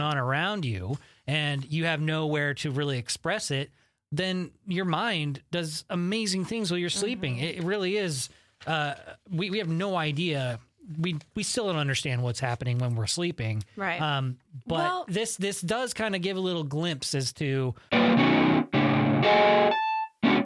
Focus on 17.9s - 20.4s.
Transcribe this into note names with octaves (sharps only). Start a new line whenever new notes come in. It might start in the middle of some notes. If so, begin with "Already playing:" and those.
F#3 G3 A#3 A#4 B4 D5
D#3 A3 B3 C#4 D#4 F#4
A2 C#3 D4 G4
F#4 G#4 A4 D#5 F#5 G#5
A5
G#3 A3 B3 C#4 D4 F#4